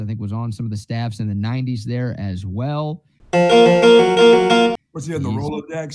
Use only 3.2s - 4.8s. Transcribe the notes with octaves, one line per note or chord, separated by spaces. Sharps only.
F3
A#3 F4 A#4
F3
A#3 F4 A#4
F#3
A#3 F4 A#4
F#3
A#3 F4 A#4